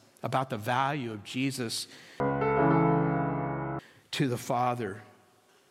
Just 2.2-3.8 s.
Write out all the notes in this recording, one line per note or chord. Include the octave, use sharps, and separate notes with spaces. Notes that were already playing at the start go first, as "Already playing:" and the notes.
Already playing: C#2 B4
A4
C#3 E3
A4